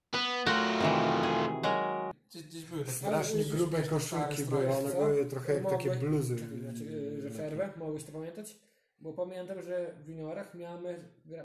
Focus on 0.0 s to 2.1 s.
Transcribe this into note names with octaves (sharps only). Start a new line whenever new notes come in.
B3 B4
A3 F4 F#4 A#4 F#5
C3 D#3 E3
G#4
F#3 G#3 A#4